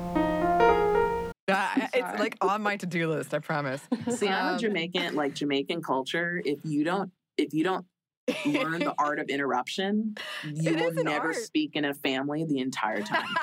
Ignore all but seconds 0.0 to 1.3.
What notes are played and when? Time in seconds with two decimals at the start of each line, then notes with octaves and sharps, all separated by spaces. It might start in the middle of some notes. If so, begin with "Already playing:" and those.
Already playing: F3
0.15 D#4
0.42 F4
0.60 A#4
0.69 G#4
0.95 A#4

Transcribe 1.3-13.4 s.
I- it's like on my to do list. I promise. See, I'm Um, a Jamaican, like Jamaican culture. If you don't, if you don't learn the art of interruption, you will never art. speak in a family the entire time.